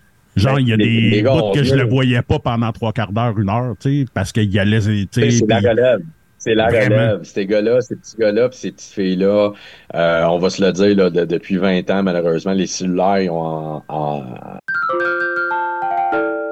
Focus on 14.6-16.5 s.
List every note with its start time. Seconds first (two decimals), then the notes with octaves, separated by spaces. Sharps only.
14.68 G6
14.75 F6
14.82 E6
14.89 F4 C5 D6
15.00 G6
15.05 F6
15.20 G6
15.36 F6
15.51 A5
15.82 G5
15.91 F5
15.98 G5
16.12 E4 A4 D5 F6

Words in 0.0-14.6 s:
genre, il y a Mais des les gars, bouts que je le voyais pas pendant trois quarts d'heure, une heure, tu sais, parce qu'il y allait, tu sais, C'est la relève. C'est la Vraiment. relève. Ces gars-là, ces petits gars-là, puis ces petites filles-là, euh, on va se le dire, là, de- depuis 20 ans, malheureusement, les cellulaires ils ont, en- en-